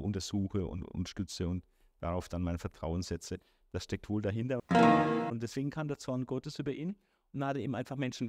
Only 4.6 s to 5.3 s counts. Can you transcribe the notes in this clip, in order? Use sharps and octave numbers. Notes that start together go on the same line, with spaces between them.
F2 D#3 E3 A#3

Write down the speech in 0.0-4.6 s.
untersuche und, und stütze und darauf dann mein Vertrauen setze. Das steckt wohl dahinter